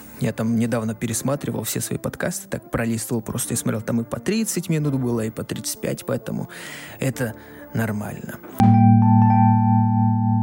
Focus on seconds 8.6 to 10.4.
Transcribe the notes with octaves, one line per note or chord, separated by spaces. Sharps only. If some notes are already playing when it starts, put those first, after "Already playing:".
Already playing: A2 G3 A#3 G5
G5
A5
A5
G5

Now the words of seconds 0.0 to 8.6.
Я там недавно пересматривал все свои подкасты, так пролистывал просто и смотрел, там и по 30 минут было, и по 35, поэтому это нормально.